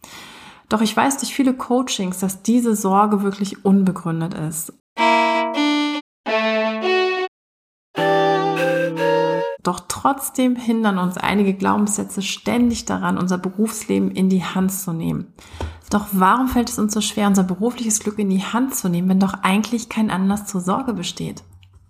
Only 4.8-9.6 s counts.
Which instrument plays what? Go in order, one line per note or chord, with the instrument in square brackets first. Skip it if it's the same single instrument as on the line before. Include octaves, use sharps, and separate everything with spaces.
[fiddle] A#3 E4
D4
[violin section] A3
F#4
[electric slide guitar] E3 D4 [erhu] G4 [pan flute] D5
[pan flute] C5
[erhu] A#4 [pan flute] C#5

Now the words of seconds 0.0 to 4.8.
Doch ich weiß durch viele Coachings, dass diese Sorge wirklich unbegründet ist.